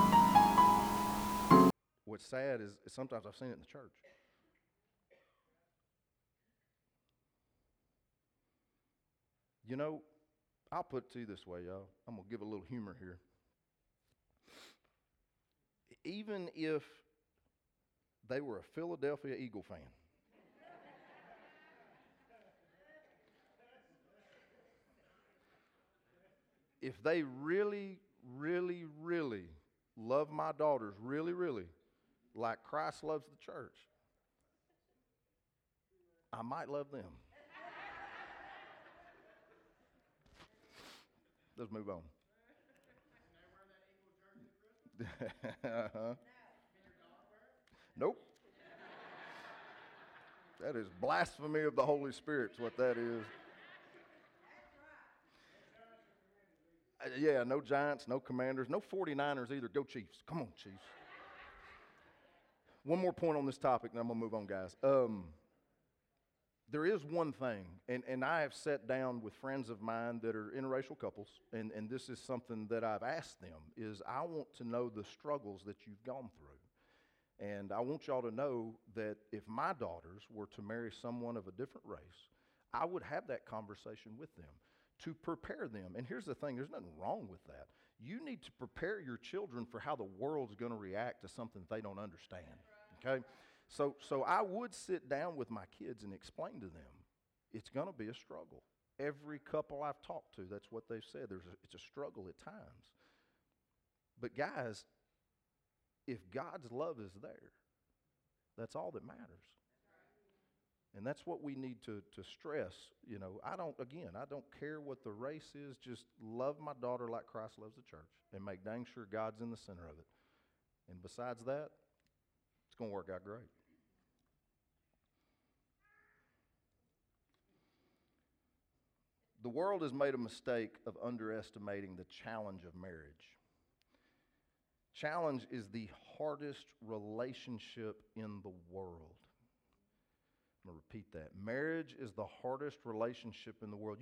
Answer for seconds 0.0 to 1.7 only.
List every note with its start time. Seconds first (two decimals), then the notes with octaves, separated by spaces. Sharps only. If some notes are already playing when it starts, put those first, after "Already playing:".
Already playing: G#2 D#3 F#3 B5
0.12 A#5
0.35 G#5
0.58 B5
1.51 C#3 F#3 A3 C4 C6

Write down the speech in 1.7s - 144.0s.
what's sad is, is sometimes I've seen it in the church. You know, I'll put it to you this way, y'all. I'm going to give a little humor here. Even if they were a Philadelphia Eagle fan, if they really, really, really love my daughters, really, really, like Christ loves the church, I might love them. Let's move on. uh-huh. Nope. That is blasphemy of the Holy Spirit, is what that is. Yeah, no Giants, no Commanders, no 49ers either. Go Chiefs. Come on, Chiefs. One more point on this topic, and I'm going to move on, guys. Um, there is one thing, and, and I have sat down with friends of mine that are interracial couples, and, and this is something that I've asked them, is I want to know the struggles that you've gone through. And I want y'all to know that if my daughters were to marry someone of a different race, I would have that conversation with them to prepare them. And here's the thing there's nothing wrong with that. You need to prepare your children for how the world's going to react to something they don't understand. Okay? So, so I would sit down with my kids and explain to them it's going to be a struggle. Every couple I've talked to, that's what they've said. There's a, it's a struggle at times. But, guys, if God's love is there, that's all that matters. And that's what we need to, to stress. You know, I don't, again, I don't care what the race is, just love my daughter like Christ loves the church and make dang sure God's in the center of it. And besides that, it's going to work out great. The world has made a mistake of underestimating the challenge of marriage. Challenge is the hardest relationship in the world. I'm going to repeat that. Marriage is the hardest relationship in the world.